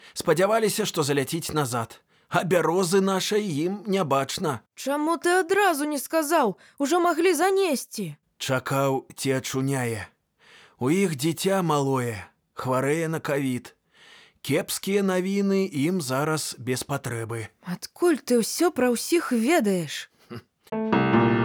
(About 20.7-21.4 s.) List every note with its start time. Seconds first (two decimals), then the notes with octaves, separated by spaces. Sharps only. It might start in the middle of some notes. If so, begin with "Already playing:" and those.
20.72 A3
20.93 C2
21.13 A#2